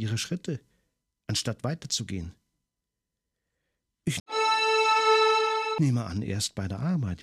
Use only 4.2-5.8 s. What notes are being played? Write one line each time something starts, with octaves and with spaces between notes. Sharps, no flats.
A4 E6